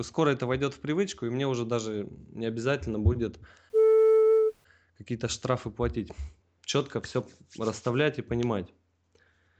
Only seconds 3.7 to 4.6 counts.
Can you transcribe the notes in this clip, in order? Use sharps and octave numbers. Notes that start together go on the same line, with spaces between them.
A4